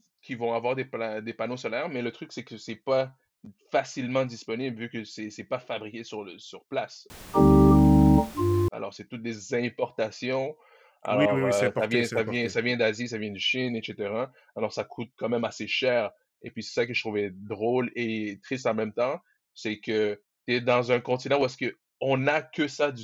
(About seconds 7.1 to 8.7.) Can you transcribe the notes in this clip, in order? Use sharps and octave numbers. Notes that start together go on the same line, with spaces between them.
D2 D3 G3 C4 D#4 G4
G2 F4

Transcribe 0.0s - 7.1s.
qui vont avoir des, panneaux solaires, mais le truc, c'est que c'est pas facilement disponible vu que c'est c'est pas fabriqué sur, le, sur place.